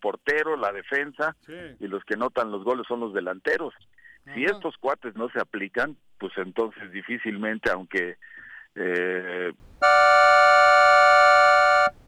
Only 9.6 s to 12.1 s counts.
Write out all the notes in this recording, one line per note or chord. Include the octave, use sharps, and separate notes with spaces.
D5 F#5 F6